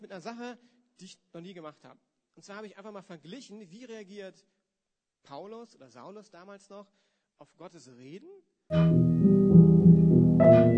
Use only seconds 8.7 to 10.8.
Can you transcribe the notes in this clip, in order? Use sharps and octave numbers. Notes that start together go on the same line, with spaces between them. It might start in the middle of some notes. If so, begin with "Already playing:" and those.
Already playing: E2 D#5
B2
G3
E2
E2
B2
A#2 E5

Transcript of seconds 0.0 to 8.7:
mit einer Sache, die ich noch nie gemacht habe. Und zwar habe ich einfach mal verglichen, wie reagiert Paulus oder Saulus damals noch auf Gottes Reden